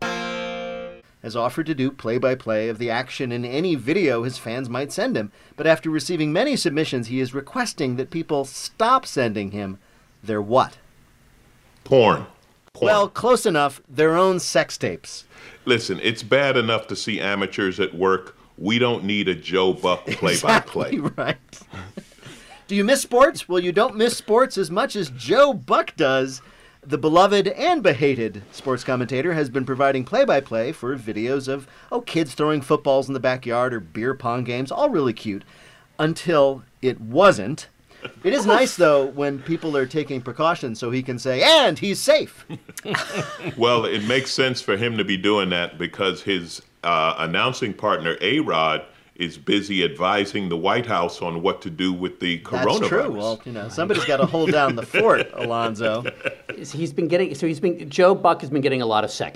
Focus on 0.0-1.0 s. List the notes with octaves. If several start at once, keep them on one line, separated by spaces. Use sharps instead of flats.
F3 A#3 C4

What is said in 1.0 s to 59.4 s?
has offered to do play by play of the action in any video his fans might send him. But after receiving many submissions, he is requesting that people stop sending him their what? Porn. Porn. Well, close enough. Their own sex tapes. Listen, it's bad enough to see amateurs at work. We don't need a Joe Buck play by play. right. Do you miss sports? Well, you don't miss sports as much as Joe Buck does. The beloved and behated sports commentator has been providing play by play for videos of, oh, kids throwing footballs in the backyard or beer pong games, all really cute, until it wasn't. It is nice, though, when people are taking precautions so he can say, and he's safe. Well, it makes sense for him to be doing that because his uh, announcing partner, A Rod, is busy advising the White House on what to do with the coronavirus. That's true. Well, you know, somebody's got to hold down the fort, Alonzo. He's been getting so he's been Joe Buck has been getting a lot of sex.